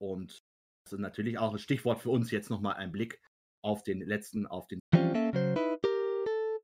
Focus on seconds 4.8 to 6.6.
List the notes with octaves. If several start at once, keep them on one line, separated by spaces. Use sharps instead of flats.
E3 F3 G3 C4 C#4 F4
A#3 C#4 A4 E5
C#3 F#3 C5
D#4 E4 B4
G4 A#4
A4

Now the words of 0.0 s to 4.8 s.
und das ist natürlich auch ein Stichwort für uns jetzt nochmal einen Blick auf den letzten, auf den